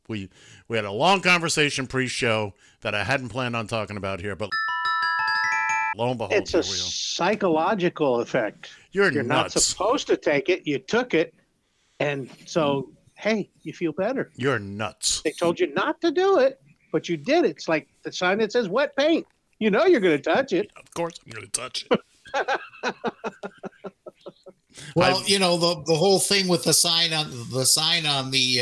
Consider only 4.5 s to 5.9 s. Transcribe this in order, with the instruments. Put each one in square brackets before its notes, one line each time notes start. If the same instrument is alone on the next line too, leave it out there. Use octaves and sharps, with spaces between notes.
[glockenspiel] E6 A6
B5
E6 A6
B5 G#6
A5 A6
G#6
E6 A6
B6
A5 D7
A5 D7